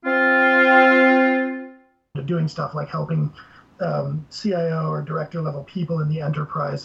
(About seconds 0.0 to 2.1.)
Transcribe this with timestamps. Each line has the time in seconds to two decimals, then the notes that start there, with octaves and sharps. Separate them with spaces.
0.05 C4 F4